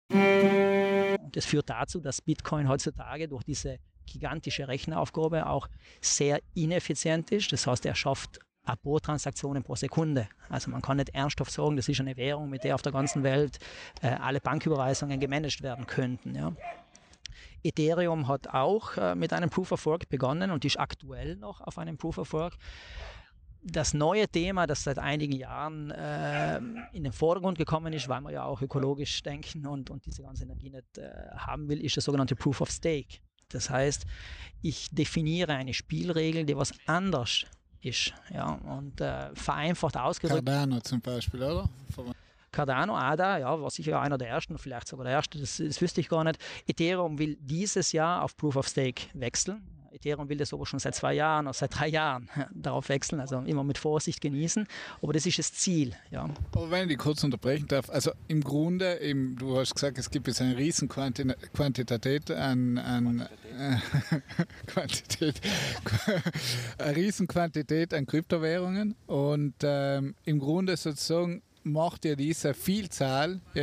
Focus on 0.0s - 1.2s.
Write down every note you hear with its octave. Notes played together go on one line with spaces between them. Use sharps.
G3
G3